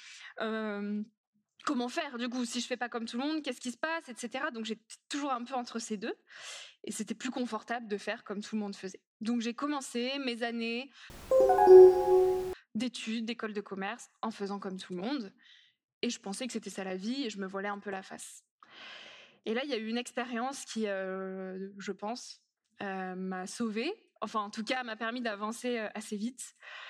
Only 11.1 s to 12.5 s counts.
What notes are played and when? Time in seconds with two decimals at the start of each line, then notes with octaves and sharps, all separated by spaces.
11.31 C5
11.40 G4
11.49 F#5
11.58 G#5
11.67 F#4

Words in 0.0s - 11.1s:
Euh, comment faire du coup si je fais pas comme tout le monde Qu'est-ce qui se passe, etc. Donc j'étais toujours un peu entre ces deux, et c'était plus confortable de faire comme tout le monde faisait. Donc j'ai commencé mes années